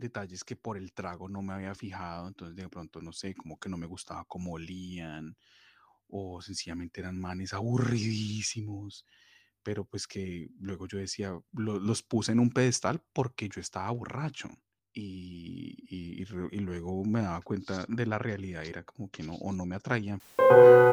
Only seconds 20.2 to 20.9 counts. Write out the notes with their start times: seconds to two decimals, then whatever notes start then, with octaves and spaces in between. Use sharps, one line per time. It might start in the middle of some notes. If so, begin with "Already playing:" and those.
20.39 C5
20.50 B2 B4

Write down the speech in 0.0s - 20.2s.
detalles que por el trago no me había fijado, entonces de pronto, no sé, como que no me gustaba cómo olían, o sencillamente eran manes aburridísimos, pero pues que luego yo decía, lo- los puse en un pedestal porque yo estaba borracho. Y, y- luego me daba cuenta de la realidad, era como que no, o no me atraían